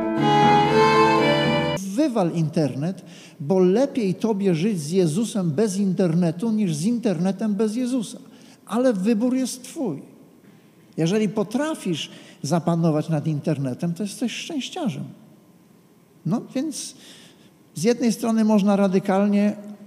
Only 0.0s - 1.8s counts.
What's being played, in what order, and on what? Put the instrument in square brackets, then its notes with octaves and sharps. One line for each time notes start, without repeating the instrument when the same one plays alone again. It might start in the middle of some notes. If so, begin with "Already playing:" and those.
Already playing: [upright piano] A3 E4
[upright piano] D3 [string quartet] G#4 B4
[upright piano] E2
[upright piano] A3 [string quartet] A4 C5
[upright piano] E4
[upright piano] D3 [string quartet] B4 D5
[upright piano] E2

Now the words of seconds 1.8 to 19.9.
wywal internet, bo lepiej tobie żyć z Jezusem bez internetu niż z internetem bez Jezusa. Ale wybór jest twój. Jeżeli potrafisz zapanować nad internetem, to jesteś szczęściarzem. No więc z jednej strony można radykalnie,